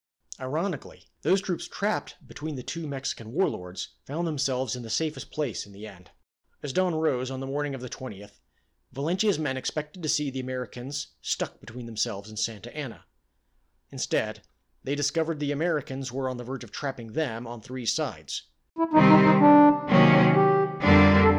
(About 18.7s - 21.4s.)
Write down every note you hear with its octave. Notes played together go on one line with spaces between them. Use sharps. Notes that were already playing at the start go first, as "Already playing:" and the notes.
E4
C3 D#3 G3 C4 D#4
D#4
D#4
D4
C3 D#3 F#3 A#3 C#4
G4
F2 D3 G3 A#3 D4
A4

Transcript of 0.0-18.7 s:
Ironically, those troops trapped between the two Mexican warlords found themselves in the safest place in the end. As dawn rose on the morning of the 20th, Valencia's men expected to see the Americans stuck between themselves and Santa Anna. Instead, they discovered the Americans were on the verge of trapping them on three sides,